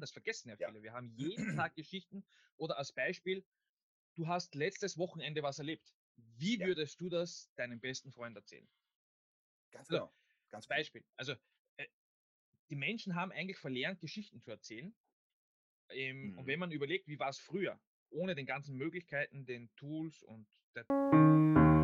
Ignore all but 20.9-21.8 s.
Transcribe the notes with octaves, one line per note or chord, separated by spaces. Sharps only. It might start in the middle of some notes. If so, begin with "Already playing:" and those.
Already playing: C#4
D#3
D#2